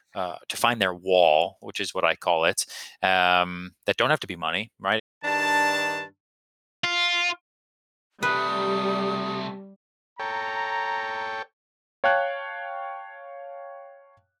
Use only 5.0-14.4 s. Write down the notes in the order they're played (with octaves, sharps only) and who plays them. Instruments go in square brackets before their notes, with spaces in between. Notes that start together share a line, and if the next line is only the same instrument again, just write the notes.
[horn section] G2 D#3 D4 A5
[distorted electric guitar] F4
[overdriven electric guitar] C3 A3 [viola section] G3 [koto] B4 [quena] D#6
[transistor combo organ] A4 C#5 G5 [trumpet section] A#5
[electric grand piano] C#5 F5 G5 A5 F#6 G#6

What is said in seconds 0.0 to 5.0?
uh, to find their wall, which is what I call it. Um, that don't have to be money, right?